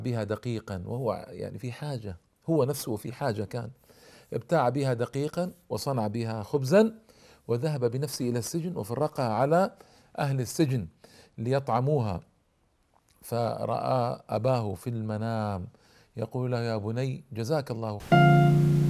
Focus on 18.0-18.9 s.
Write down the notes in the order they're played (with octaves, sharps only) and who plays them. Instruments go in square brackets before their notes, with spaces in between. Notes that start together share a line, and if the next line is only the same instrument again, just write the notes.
[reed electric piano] D3 F3 G#3 C4 F4 [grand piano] F5